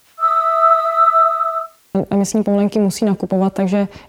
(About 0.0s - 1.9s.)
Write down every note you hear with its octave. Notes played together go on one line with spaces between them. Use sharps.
E5 D#6 E6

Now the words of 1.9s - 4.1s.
emisní povolenky musí nakupovat, takže